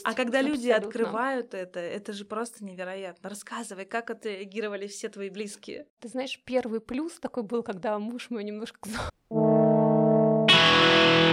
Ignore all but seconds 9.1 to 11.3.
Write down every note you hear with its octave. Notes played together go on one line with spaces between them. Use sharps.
D#3 A3
E3 F#4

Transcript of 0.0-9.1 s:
А когда люди открывают это, это же просто невероятно. Рассказывай, как отреагировали все твои близкие. Ты знаешь, первый плюс такой был, когда муж мой немножко